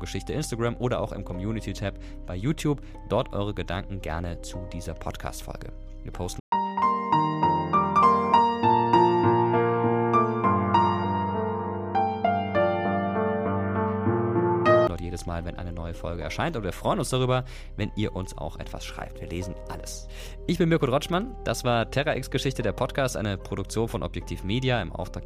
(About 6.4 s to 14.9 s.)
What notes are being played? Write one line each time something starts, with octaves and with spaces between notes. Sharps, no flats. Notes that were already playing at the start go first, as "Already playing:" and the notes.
G3 A#5
A#5
A#3 C6
D#3 A#5
F2 A#5
G3 D6
D6
A#3 C6
A#3 A#5
A#2 A5
F3 A#5
A#2
A#3
A#2
A3 D6
G2 C6
F3 A#5
G2
A3
G2
A3 G5
G2 F5
F3 D5
G2
A3
G2
A3
A#2
F3
A#2 D#5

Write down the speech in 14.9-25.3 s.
dort jedes Mal, wenn eine neue Folge erscheint und wir freuen uns darüber, wenn ihr uns auch etwas schreibt. Wir lesen alles. Ich bin Mirko Drotschmann. Das war Terra X Geschichte, der Podcast, eine Produktion von Objektiv Media im Auftrag